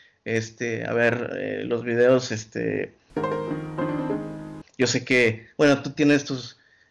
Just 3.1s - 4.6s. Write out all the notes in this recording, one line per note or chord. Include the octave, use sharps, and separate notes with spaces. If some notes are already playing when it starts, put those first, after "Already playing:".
G#2 D#3 A#4
C5
A#4
F2 D#3
F2 D#3 C5
D4
C4
D#3 G#3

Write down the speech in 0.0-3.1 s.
este, a ver eh, los videos, este,